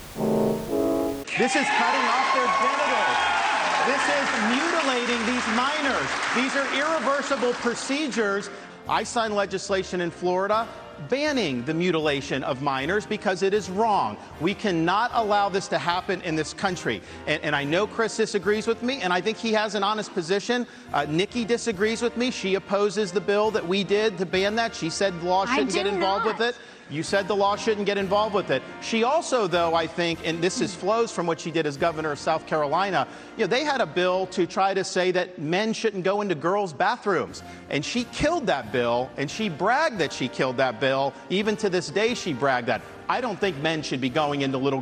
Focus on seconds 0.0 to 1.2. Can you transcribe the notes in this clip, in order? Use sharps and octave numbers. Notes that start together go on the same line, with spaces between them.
C3 D#3 F#3 A3
G#2 C#4 E4 G#4 A#4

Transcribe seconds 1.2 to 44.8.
This is cutting off their genitals. This is mutilating these minors. These are irreversible procedures. I signed legislation in Florida banning the mutilation of minors because it is wrong. We cannot allow this to happen in this country. And, and I know Chris disagrees with me, and I think he has an honest position. Uh, Nikki disagrees with me. She opposes the bill that we did to ban that. She said the law shouldn't get involved not. with it. You said the law shouldn't get involved with it. She also, though, I think, and this is flows from what she did as governor of South Carolina, you know, they had a bill to try to say that men shouldn't go into girls' bathrooms. And she killed that bill, and she bragged that she killed that bill. Even to this day, she bragged that. I don't think men should be going into little